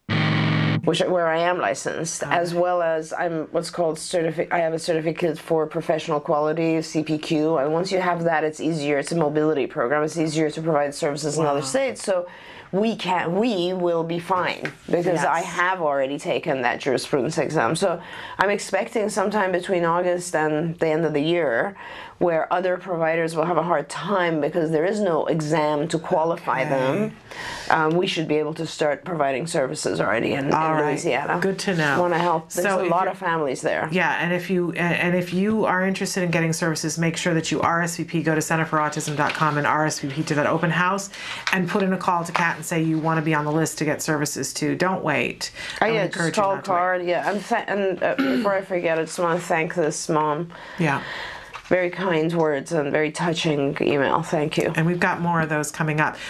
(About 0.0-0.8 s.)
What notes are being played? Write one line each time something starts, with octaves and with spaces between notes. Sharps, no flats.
A2 D#3